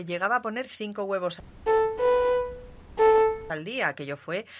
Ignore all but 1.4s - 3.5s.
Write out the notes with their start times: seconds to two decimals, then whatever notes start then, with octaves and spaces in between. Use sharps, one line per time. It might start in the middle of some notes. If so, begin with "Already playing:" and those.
1.67 A4
2.00 B4
2.98 A4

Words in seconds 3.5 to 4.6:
al día, aquello fue,